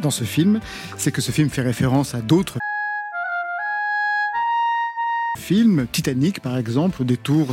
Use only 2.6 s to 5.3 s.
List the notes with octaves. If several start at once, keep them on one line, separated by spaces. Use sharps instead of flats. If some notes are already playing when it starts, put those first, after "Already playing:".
Already playing: G#5
F5
F#5
F5
F5
G#5
A#5
A#5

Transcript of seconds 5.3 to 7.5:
films, Titanic par exemple, au détour